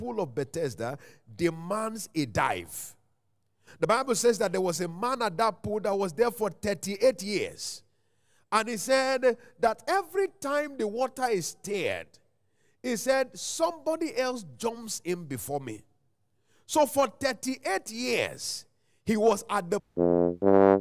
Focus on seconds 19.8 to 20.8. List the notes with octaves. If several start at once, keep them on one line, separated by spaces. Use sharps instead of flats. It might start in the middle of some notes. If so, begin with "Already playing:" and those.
F2
G2